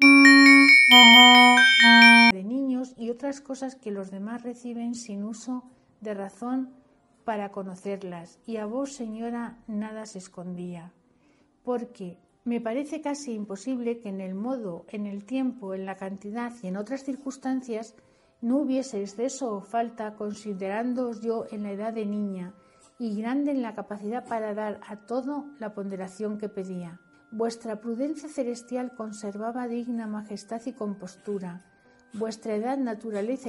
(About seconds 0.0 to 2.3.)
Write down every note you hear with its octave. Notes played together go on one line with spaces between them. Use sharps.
C#4 D7
A#6
C#7
C#7
B3 G7
A#3
B3 G7
C#7
G6
A#3 A#6
D7